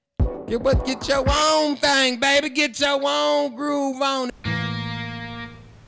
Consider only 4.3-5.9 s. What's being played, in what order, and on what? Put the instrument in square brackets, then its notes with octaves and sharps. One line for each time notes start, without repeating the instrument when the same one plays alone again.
[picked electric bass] A2 E3 [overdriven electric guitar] A#3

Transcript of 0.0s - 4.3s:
Get what get your own thing, baby. Get your own groove on.